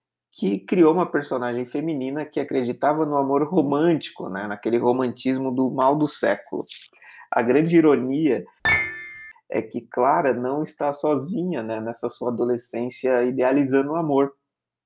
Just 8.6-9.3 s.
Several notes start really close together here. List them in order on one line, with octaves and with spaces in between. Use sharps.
A6 C#7 C7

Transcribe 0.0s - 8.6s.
que criou uma personagem feminina que acreditava no amor romântico, né, naquele romantismo do mal do século. A grande ironia